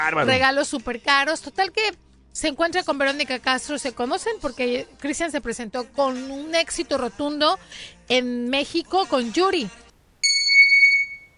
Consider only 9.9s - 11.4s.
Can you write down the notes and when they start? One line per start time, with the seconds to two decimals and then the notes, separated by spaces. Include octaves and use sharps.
10.24 C#7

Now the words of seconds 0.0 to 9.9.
regalos súper caros. Total que se encuentra con Verónica Castro, se conocen porque Cristian se presentó con un éxito rotundo en México con Yuri.